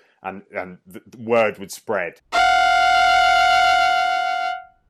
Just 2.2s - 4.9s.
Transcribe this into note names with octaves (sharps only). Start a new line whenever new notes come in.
F5 F#5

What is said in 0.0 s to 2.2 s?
and and the, word would spread.